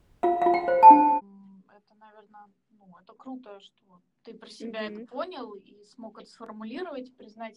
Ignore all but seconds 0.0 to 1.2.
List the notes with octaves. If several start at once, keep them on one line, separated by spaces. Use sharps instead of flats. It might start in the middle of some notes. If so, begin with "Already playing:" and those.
F4 F5
F4 F5
G5
C5
A5
D4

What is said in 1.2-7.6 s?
это, наверное, ну, это круто, что ты про себя mm-hmm. это понял и смог это сформулировать, признать